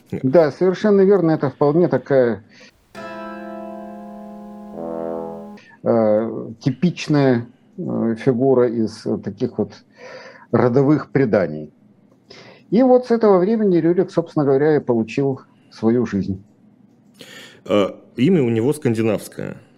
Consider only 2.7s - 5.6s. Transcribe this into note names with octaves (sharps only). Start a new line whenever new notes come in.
F3 G#3 E4
E2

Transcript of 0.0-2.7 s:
Да, совершенно верно, это вполне такая